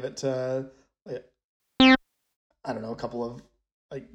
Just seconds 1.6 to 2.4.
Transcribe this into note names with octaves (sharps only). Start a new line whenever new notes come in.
C4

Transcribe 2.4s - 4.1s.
I don't know, a couple of like